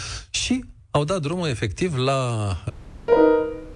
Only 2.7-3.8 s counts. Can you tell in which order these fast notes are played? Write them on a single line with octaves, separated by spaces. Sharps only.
A#4 B4 D#4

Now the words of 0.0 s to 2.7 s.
Și au dat drumul efectiv la,